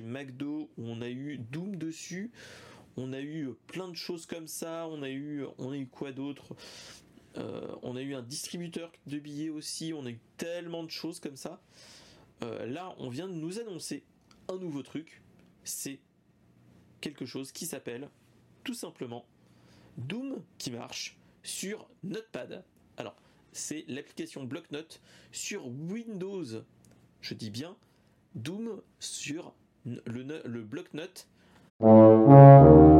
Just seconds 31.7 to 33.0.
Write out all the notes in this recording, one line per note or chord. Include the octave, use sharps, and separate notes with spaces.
A2
C#3
D#2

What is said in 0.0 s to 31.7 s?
McDo où on a eu Doom dessus on a eu plein de choses comme ça. On a eu, on a eu quoi d'autre? Euh, On a eu un distributeur de billets aussi. On a eu tellement de choses comme ça. Euh, là, on vient de nous annoncer un nouveau truc. C'est quelque chose qui s'appelle tout simplement Doom qui marche sur Notepad. Alors, c'est l'application Blocknote sur Windows. Je dis bien Doom sur le, le Blocknote